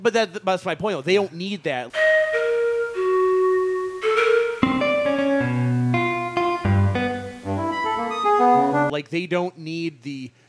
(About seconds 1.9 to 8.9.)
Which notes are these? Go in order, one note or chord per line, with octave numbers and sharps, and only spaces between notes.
D#5
A#4
F#4
A4
A#4
C4
D5
C#4
C#4
B2
F4
F4
G2
B3
G2
E4
B5
A4
A#3
D#6
G#4
B3
C#3
D4